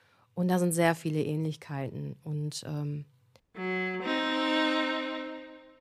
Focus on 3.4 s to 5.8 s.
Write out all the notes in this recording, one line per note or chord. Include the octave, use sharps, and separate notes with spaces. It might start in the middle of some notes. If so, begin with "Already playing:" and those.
F#3
C4 D#4